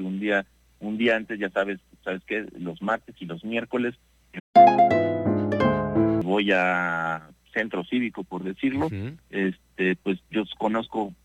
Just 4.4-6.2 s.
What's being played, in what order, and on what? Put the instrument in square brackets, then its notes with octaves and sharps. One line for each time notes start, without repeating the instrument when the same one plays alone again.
[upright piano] C3 G#3 C4 F4 [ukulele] F5
[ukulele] G#5
F5
[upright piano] G#2 E3 B3 F4 [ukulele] E5
[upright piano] G#2 G#3 D4 F4
[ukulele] D5
[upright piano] D2 D3 G#3 [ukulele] C5
[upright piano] A2 E3 A3 E4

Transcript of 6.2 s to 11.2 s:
voy a centro cívico por decirlo, este pues yo conozco